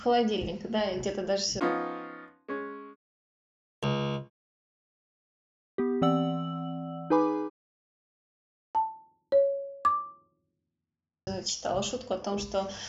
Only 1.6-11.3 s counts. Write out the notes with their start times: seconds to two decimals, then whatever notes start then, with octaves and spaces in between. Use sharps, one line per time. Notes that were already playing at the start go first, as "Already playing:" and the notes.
1.61 F3 B3 C#4 D#4 F4
2.48 G#3 C#4
3.83 C#2
5.78 B3 G4
6.02 E3 C4 D5 F#5 E6 F#7
7.10 D#4 G#4 B4 G#5 B5 D6
8.75 A5
9.32 C#5
9.85 D6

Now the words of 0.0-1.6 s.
в холодильник, да, и где-то даже